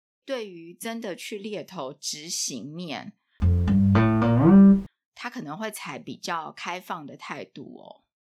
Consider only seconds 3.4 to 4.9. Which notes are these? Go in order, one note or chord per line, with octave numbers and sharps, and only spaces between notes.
F2
G2
A2
A#2
G3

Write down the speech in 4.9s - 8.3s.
他可能会采比较开放的态度哦。